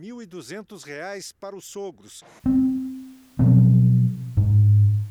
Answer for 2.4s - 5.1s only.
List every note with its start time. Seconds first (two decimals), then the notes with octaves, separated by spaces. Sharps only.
2.46 C4
3.39 B2 F3 F#3 C4
4.37 G#2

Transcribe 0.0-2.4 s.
1.200 para os sogros,